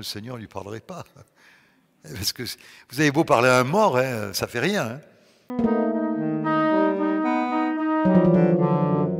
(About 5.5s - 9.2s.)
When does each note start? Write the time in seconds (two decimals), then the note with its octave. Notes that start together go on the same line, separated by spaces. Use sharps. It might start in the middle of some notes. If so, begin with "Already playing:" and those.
Already playing: B3
5.59 A#3
5.64 A3 D#4
5.91 D#4
6.17 D#3
6.44 D#4
6.71 G3
6.97 D#4
7.24 B3
7.51 D#4
7.78 D#4
8.05 F#3 G3
8.15 F3
8.25 E3
8.32 D3 F3
8.58 D3
8.85 F#2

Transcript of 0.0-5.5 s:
le Seigneur ne lui parlerait pas. Parce que vous avez beau parler à un mort, hein, ça fait rien. Hein.